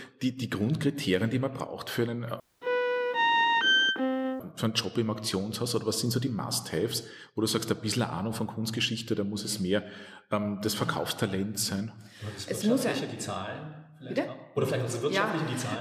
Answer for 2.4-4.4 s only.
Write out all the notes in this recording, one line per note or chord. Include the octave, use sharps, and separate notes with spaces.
B4
A#5
G6
C4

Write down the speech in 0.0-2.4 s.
die, die Grundkriterien, die man braucht für einen,